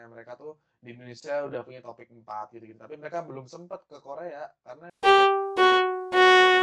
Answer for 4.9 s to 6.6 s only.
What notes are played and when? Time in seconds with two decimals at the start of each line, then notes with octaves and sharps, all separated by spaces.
5.04 G4
5.58 F#4
6.14 F#4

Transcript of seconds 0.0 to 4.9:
Mereka tuh di Indonesia udah punya topik 4 gitu gitu tapi mereka belum sempat ke Korea karena